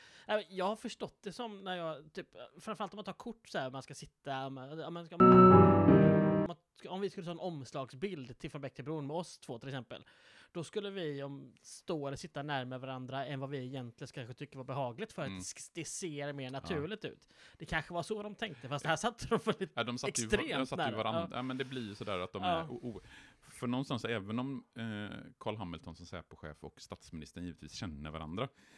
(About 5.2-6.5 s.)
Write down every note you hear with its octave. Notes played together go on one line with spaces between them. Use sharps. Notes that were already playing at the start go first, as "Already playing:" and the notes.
Already playing: B2 F#3 E6
E6
G2 E3 G3
D#3 G3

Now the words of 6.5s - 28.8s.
man- om vi skulle ta en omslagsbild till Från Bäck till Bron med oss två till exempel, då skulle vi om, stå eller sitta närmare varandra än vad vi egentligen kanske tycker var behagligt för Mm. att det- det ser mer naturligt ut. Det kanske var så de tänkte, fast här satt de för lite Ja, de satt ju, Extremt de satt ju varandra. ja. Ja. men det blir ju sådär att de Ja. är... O, o, för någonstans, även om eh, Carl Hamilton som Säpochef och statsministern givetvis känner varandra,